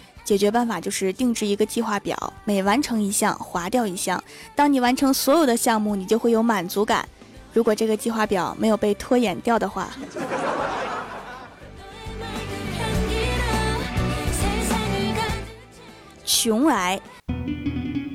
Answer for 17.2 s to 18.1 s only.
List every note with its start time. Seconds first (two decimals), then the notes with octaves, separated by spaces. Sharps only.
17.29 E2 B2 B3
17.48 D4
17.66 E2 B2 C#4
17.76 B3
17.85 D4
17.95 C#4